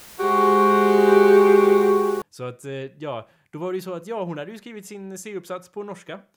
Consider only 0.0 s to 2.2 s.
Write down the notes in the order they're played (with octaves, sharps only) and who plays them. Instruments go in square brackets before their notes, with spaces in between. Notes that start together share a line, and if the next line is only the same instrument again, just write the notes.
[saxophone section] G#3 F#4 G4 C5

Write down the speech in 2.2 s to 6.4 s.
Så att, eh, ja, då var det ju så att ja, hon hade ju skrivit sin C-uppsats på norska.